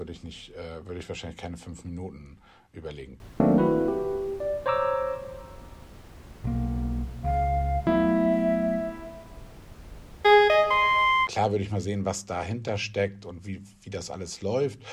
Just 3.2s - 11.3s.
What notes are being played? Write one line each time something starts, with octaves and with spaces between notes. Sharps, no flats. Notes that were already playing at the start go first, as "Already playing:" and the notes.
D#3 F#3 A3 A#3 C4 D4
E4 F#4 B4
G4
D5
C5 C#5 A#5 D6 E6
B1 A#3
C#2 F5
F#3 A3 B3 E4 E5
G#4
D#5
C6